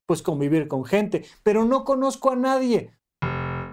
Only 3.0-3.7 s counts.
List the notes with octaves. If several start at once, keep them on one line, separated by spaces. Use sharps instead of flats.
F1